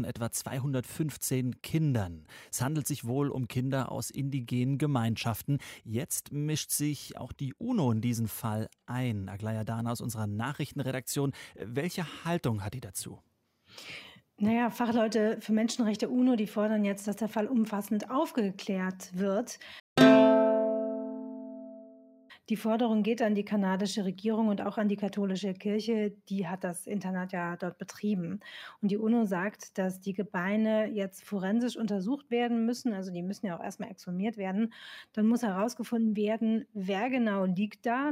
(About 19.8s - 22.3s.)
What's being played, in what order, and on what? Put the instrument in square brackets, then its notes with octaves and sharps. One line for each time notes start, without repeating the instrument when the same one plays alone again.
[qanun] A3 C4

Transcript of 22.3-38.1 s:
Die Forderung geht an die kanadische Regierung und auch an die katholische Kirche. Die hat das Internat ja dort betrieben. Und die UNO sagt, dass die Gebeine jetzt forensisch untersucht werden müssen. Also die müssen ja auch erstmal exhumiert werden. Dann muss herausgefunden werden, wer genau liegt da.